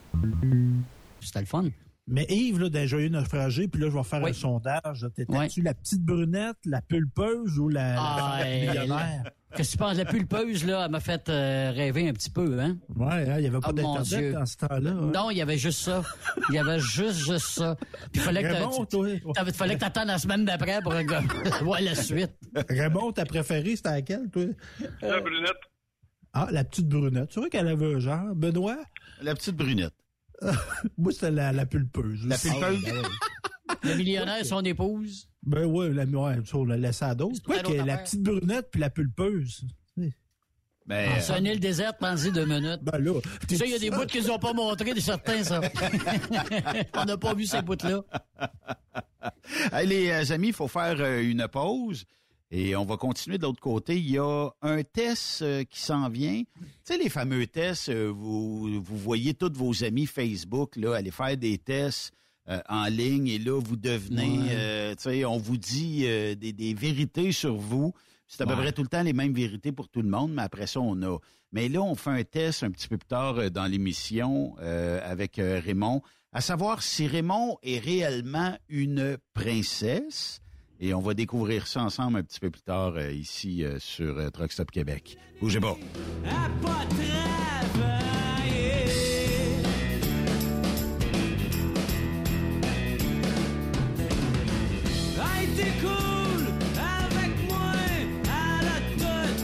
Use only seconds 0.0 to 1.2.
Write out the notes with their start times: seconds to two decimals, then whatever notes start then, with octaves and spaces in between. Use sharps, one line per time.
0.14 E2
0.24 A2
0.33 E2
0.43 C3
0.52 B2